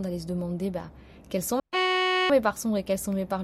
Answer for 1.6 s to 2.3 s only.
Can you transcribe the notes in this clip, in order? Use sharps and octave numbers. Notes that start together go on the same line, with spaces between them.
F#4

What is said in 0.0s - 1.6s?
d'aller se demander bah, quelles sont